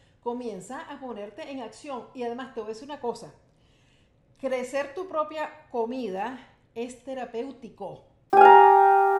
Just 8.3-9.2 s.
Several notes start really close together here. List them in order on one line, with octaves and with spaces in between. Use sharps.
G4 G#5 F5 A#5